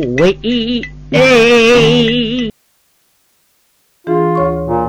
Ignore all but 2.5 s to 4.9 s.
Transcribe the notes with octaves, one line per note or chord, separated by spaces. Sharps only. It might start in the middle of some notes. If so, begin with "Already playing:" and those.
E3 D4 F4 G#4
D2 C#5 C#6
A#2